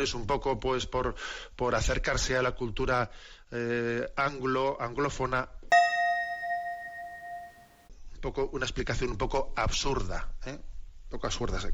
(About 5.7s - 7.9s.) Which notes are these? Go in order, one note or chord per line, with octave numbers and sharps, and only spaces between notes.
F5 A#6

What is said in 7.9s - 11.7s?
un poco, una explicación un poco absurda. ¿eh? poco absurdas.